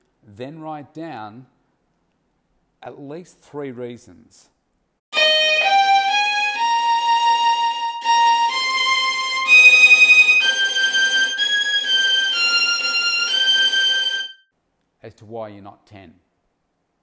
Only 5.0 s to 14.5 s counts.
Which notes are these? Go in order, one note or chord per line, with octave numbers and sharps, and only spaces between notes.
D#5
G5
G#5
A#5
A#5
C6
D#6
G6
G#6
G6
F6
F6
G6